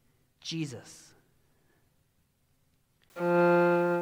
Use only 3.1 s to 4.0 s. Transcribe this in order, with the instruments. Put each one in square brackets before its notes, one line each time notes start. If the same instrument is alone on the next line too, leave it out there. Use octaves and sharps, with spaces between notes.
[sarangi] F3